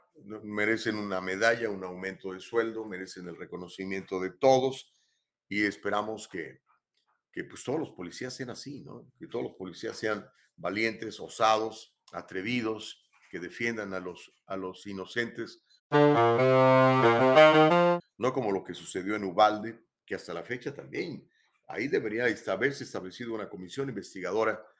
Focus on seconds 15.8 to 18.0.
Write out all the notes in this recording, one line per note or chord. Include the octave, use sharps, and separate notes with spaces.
D3
A#2
C3
A#2
C3
D#3
D#3
F3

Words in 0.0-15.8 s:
merecen una medalla, un aumento de sueldo, merecen el reconocimiento de todos y esperamos que, que pues todos los policías sean así, ¿no? Que todos los policías sean valientes, osados, atrevidos, que defiendan a los, a los inocentes,